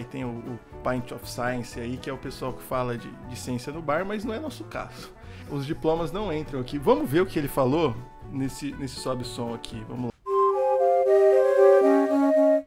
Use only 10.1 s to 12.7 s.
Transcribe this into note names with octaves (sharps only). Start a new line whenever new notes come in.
G4 C6
C5 G#5
G4 F5
G4 D#5
C5
C#5
G4
C#4 D#5
C#4
D#5
C#4